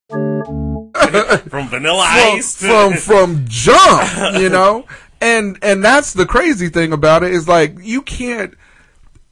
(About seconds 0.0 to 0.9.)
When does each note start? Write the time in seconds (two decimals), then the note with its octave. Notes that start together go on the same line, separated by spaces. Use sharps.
0.12 D3 A3 D4 G4 C#5
0.47 D2 D3 A3 C#4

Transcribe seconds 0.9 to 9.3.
From Vanilla from, Ice to- from from jump, you know, and and that's the crazy thing about it is like you can't